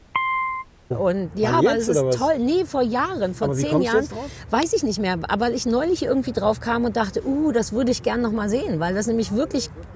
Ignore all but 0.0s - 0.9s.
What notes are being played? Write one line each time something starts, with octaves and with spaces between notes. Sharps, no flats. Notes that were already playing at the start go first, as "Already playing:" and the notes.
C6